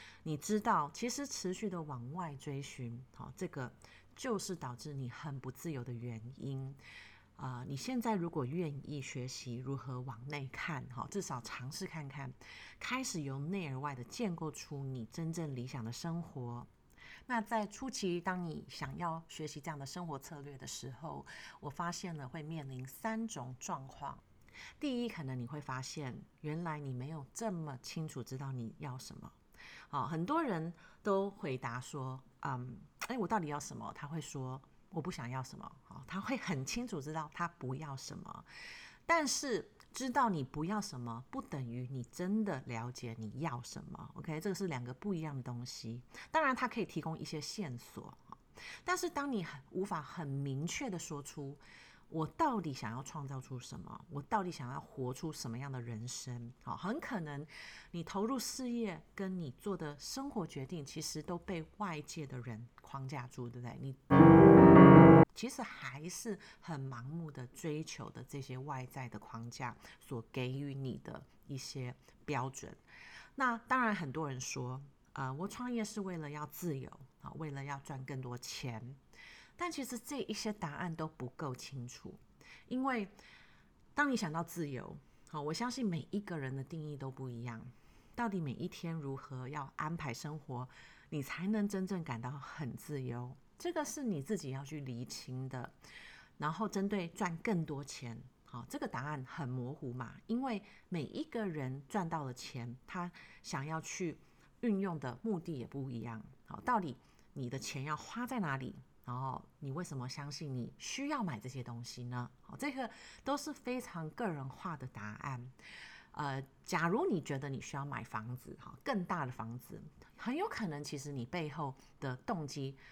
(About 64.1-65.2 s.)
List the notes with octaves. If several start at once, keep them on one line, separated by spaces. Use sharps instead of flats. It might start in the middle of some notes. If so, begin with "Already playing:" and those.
Already playing: F#1
E3
G3
F#2
F#1
E3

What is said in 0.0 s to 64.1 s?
你知道其实持续的往外追寻，好，这个就是导致你很不自由的原因。啊、呃，你现在如果愿意学习如何往内看，哈，至少尝试看看，开始由内而外的建构出你真正理想的生活。那在初期，当你想要学习这样的生活策略的时候，我发现了会面临三种状况。第一，可能你会发现，原来你没有这么清楚知道你要什么。好，很多人都回答说，嗯，哎，我到底要什么？他会说。我不想要什么，好他会很清楚知道他不要什么，但是知道你不要什么，不等于你真的了解你要什么。OK，这个是两个不一样的东西。当然，它可以提供一些线索，但是当你很无法很明确的说出我到底想要创造出什么，我到底想要活出什么样的人生，好，很可能你投入事业跟你做的生活决定，其实都被外界的人框架住，对不对？你。